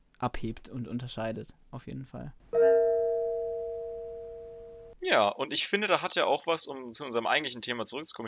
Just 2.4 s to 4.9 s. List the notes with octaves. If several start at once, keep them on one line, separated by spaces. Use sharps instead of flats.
A#4 E5